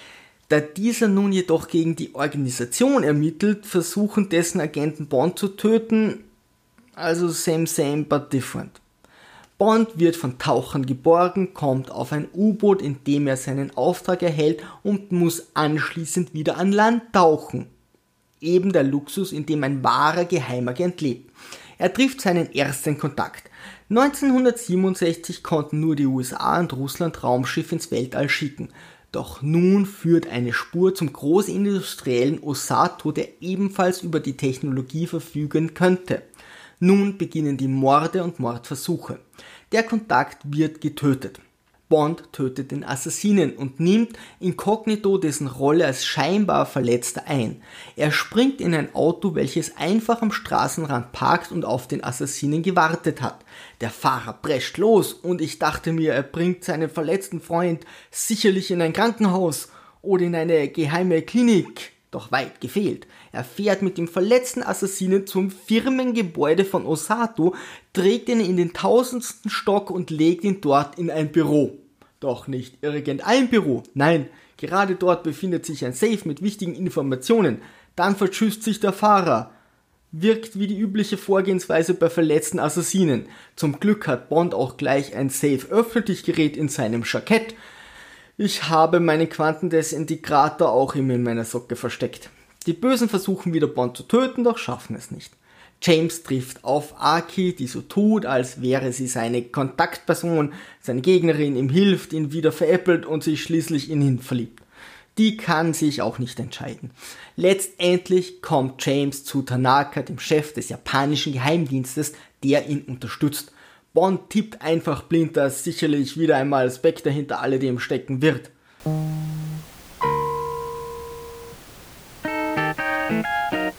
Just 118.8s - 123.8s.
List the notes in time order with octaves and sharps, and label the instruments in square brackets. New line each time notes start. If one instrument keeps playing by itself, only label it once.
[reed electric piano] D#3
D2 A#4 B5 C6
[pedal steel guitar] D#4 A4
D#3 G4 A4
D#4 C#5 G5
E3 A3
F5 G#5
F#3 D#4 A#4 F5